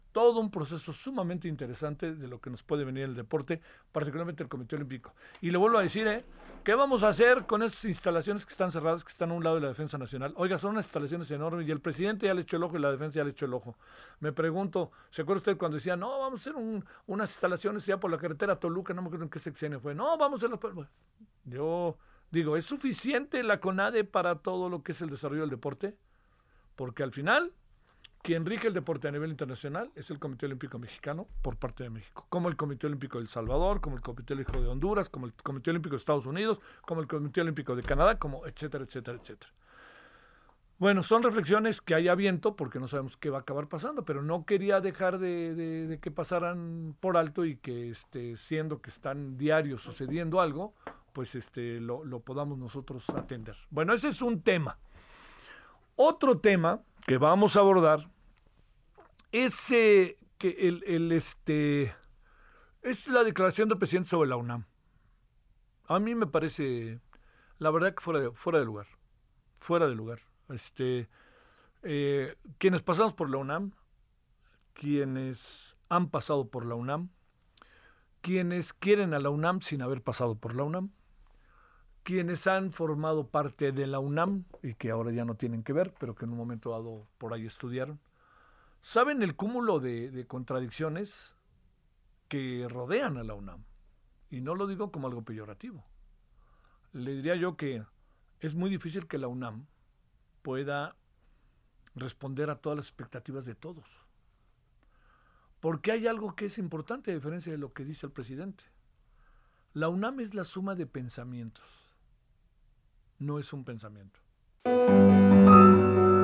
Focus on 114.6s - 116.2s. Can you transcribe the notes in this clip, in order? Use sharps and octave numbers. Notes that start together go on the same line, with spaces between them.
B3
G2
B3
G2
D#6
F#3 E6
G2
F#3